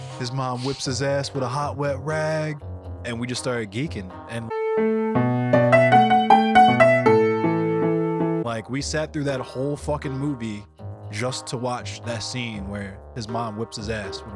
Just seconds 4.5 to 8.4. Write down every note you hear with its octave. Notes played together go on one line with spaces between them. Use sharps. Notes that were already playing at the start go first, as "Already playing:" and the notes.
Already playing: A4
A3
B2
B2 D5
E5
A3 F#5
F#5
A3 G5
F#5
B2
E5
A2 A4
E3
E3
E3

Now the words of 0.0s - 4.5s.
His mom whips his ass with a hot wet rag. And we just started geeking. And